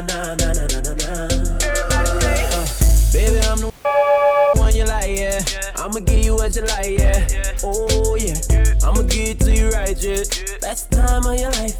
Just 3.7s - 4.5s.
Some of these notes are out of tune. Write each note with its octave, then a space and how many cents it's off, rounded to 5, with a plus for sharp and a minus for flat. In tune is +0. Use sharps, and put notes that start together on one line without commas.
D5 -30 G#5 +15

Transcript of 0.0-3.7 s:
na na na na na. Everybody say. Baby, I'm the